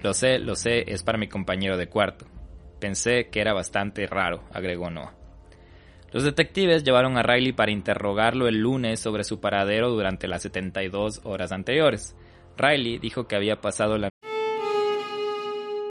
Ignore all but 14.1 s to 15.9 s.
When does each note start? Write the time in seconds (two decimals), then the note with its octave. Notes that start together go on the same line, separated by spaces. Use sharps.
14.25 A4
14.61 G#4
14.97 G#4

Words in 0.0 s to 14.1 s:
lo sé, lo sé, es para mi compañero de cuarto. Pensé que era bastante raro, agregó Noah. Los detectives llevaron a Riley para interrogarlo el lunes sobre su paradero durante las 72 horas anteriores. Riley dijo que había pasado la